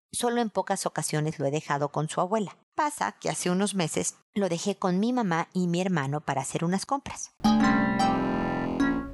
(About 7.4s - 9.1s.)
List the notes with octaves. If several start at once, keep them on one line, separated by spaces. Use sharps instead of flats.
D3 A3 G5 G#5 D#6
C2 G3 C#4 C6
F1 G5 D6 E6
A#1 C#4